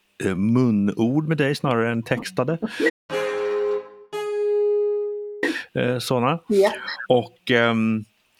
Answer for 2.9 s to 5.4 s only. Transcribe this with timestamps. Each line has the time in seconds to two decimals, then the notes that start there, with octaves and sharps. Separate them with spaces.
3.10 G2 C4 G#4
4.13 G#4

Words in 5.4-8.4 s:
eh, sådana. ja. Och ehm,